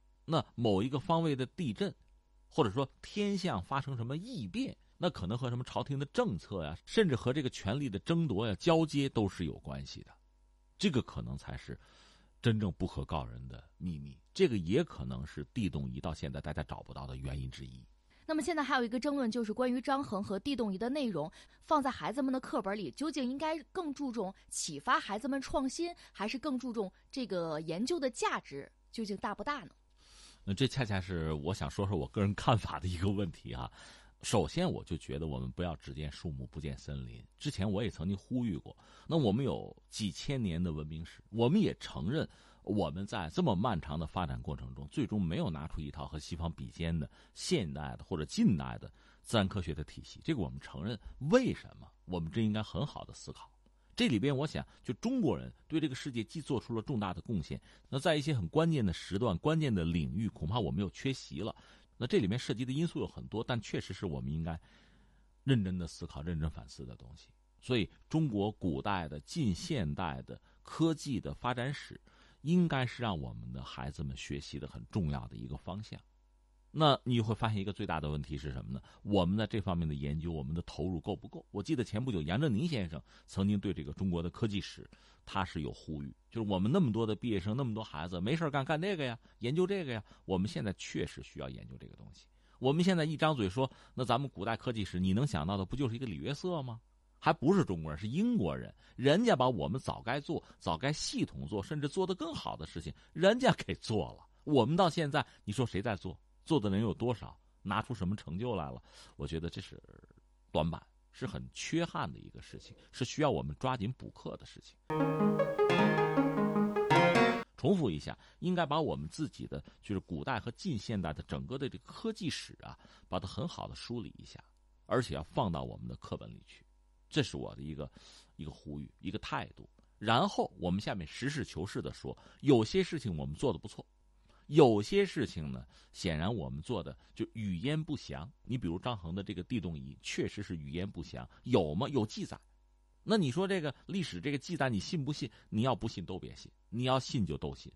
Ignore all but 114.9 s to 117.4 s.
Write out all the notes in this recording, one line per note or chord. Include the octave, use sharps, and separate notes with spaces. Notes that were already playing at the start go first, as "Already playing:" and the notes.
Already playing: D#3
C#4
G#3
C#5
G#4
F3
D#3 G#3
G#4
C#4
G#3
G#3
G#4
D#3
F3 F4
F#3 A#3 B3